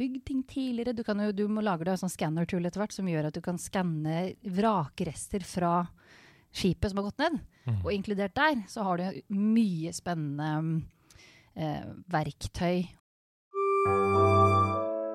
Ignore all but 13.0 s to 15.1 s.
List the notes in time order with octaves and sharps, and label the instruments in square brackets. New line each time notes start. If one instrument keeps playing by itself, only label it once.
[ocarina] G4 [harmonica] D6
[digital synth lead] G2
[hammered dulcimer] A3 E4 C5
[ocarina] C#5